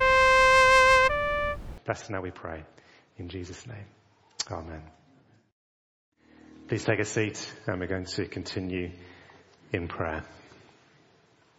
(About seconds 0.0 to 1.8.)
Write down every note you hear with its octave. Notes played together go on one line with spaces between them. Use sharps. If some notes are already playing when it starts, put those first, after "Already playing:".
Already playing: C5
D5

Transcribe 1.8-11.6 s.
Bless her now we pray. In Jesus' name. Amen. Please take a seat and we're going to continue in prayer.